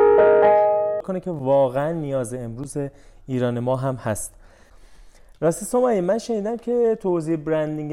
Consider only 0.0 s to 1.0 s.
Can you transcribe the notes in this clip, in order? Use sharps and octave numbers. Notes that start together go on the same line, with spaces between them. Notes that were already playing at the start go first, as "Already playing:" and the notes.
Already playing: G#4 A#4
A#4 D#5
D#5 G#5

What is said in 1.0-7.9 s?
کنه که واقعا نیاز امروز ایران ما هم هست. راستی سومایی من شنیدم که توضیح برندینگ